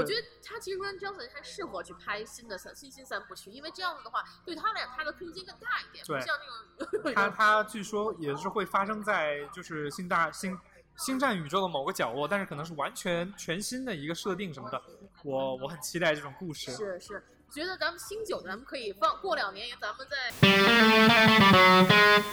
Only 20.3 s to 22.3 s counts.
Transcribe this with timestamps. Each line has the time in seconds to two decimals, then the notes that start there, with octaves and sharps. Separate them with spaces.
20.43 G3
20.68 A#3
20.80 A3
21.09 A#3
21.17 A3
21.28 A3
21.41 G3
21.53 F#3
21.90 G#3